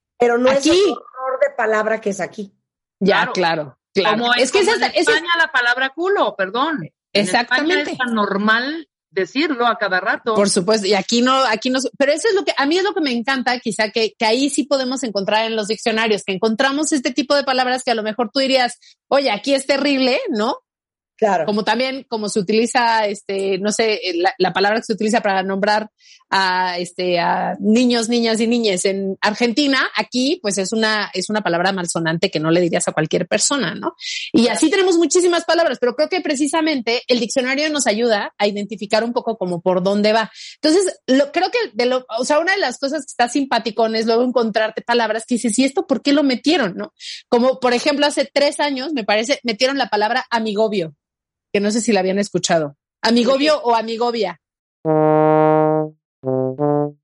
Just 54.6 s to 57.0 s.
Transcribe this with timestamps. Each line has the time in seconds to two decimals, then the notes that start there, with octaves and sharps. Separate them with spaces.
54.86 D#3
56.25 C3
56.59 D3